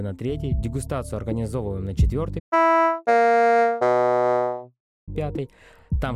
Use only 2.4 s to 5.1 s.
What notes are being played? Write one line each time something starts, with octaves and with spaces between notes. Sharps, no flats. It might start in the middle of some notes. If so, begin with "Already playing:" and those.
E4
A#3
B2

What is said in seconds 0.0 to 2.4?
на третий, дегустацию организовываем на четвертый,